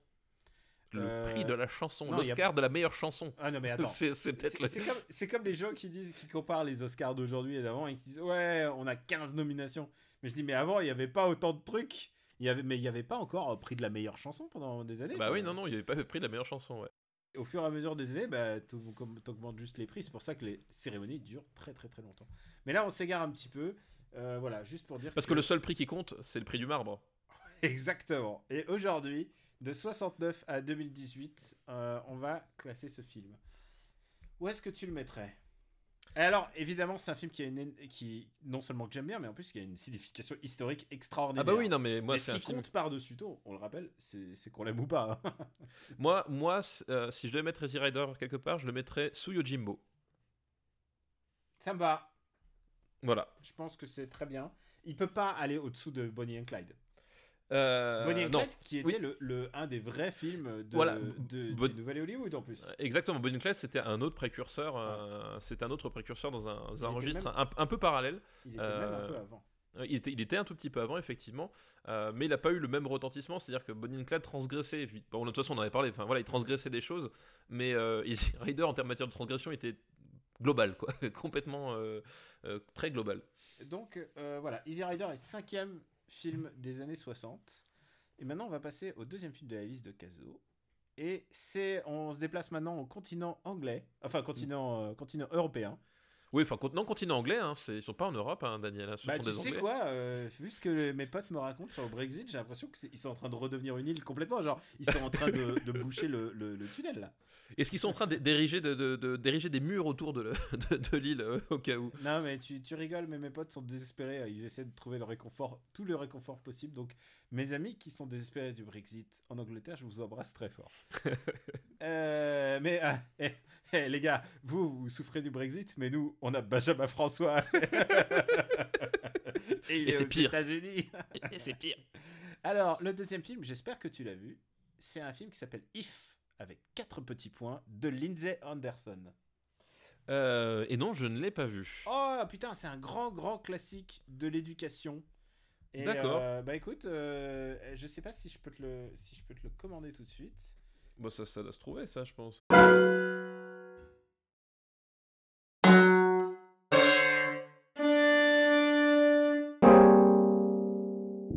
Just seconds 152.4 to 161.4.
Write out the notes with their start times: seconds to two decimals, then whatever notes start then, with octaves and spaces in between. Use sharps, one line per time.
152.50 F#3 B4 F5 B5
155.64 F#3
156.72 D3 C5 C#5
157.78 D4 D5
159.62 G3 A#3 C4 G#4 C5 C#5